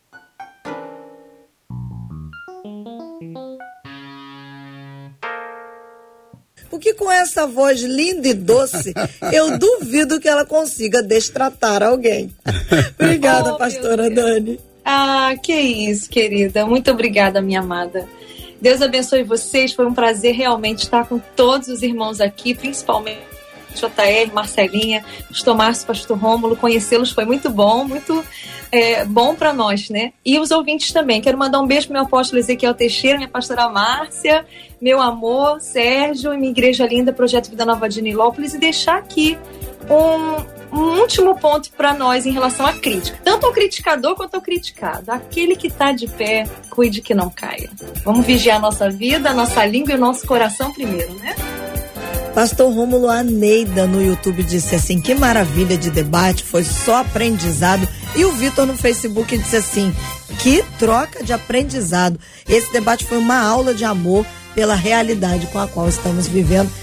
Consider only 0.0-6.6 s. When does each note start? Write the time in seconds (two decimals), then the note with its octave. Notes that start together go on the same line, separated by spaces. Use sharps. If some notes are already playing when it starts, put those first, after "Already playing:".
0.13 F#6
0.40 G5
0.65 C#3 E3 C4 D4 A#4 B4
1.70 B1
1.91 A#1
2.10 D#2
2.33 F6
2.48 F#4
2.65 G#3
2.86 A#3
2.99 E4
3.21 E3
3.35 C4
3.60 F#5
3.85 C#3
5.23 A#3 A4 A#4 C5 D#5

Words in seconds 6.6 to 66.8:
porque com essa voz linda e doce, eu duvido que ela consiga destratar alguém. obrigada, oh, pastora Dani. Ah, que isso, querida. Muito obrigada, minha amada. Deus abençoe vocês. Foi um prazer realmente estar com todos os irmãos aqui, principalmente JR, Marcelinha, Pastor Márcio, Pastor Rômulo, conhecê-los foi muito bom, muito é, bom para nós, né? E os ouvintes também. Quero mandar um beijo pro meu apóstolo Ezequiel Teixeira, minha pastora Márcia, meu amor, Sérgio, minha igreja linda, Projeto Vida Nova de Nilópolis, e deixar aqui um, um último ponto para nós em relação à crítica. Tanto ao criticador quanto ao criticado. Aquele que está de pé, cuide que não caia. Vamos vigiar a nossa vida, a nossa língua e o nosso coração primeiro, né? Pastor Rômulo Aneida no YouTube disse assim: que maravilha de debate, foi só aprendizado. E o Vitor no Facebook disse assim: que troca de aprendizado. Esse debate foi uma aula de amor pela realidade com a qual estamos vivendo.